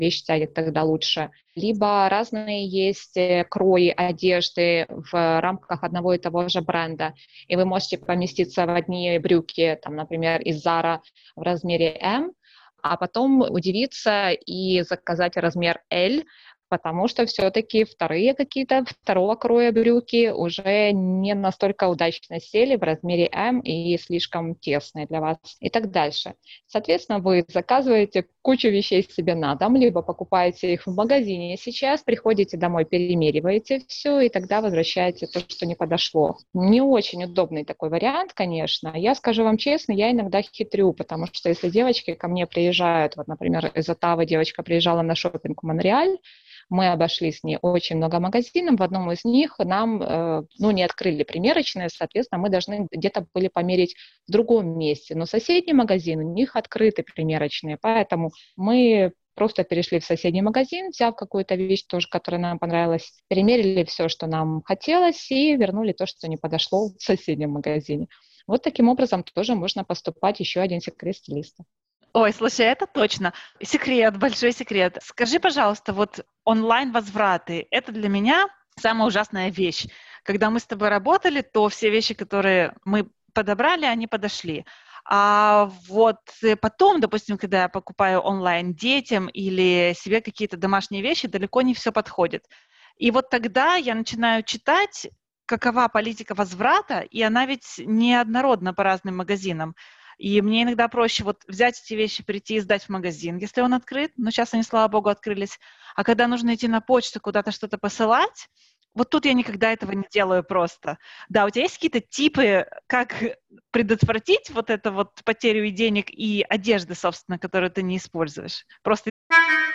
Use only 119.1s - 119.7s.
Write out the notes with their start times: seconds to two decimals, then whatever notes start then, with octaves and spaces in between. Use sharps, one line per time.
119.31 E4
119.48 D#4